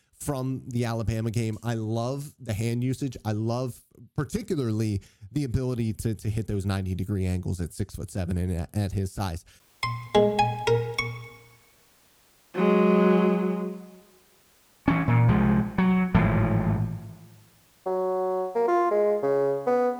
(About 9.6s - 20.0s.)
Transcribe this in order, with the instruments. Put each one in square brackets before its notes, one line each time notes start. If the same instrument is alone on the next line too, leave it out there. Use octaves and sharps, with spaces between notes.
[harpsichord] C6
G#3
G#5
A#4
C#6
[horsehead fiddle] F#3 G#3
[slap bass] E3 C#4
A#2
C2 F3 G#3
F#3
G#1 A2 E3 F3
[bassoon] F#3
A#3
F4
G#3
C#3
B3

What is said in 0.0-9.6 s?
from the Alabama game. I love the hand usage. I love particularly the ability to to hit those 90 degree angles at six foot seven and at, at his size.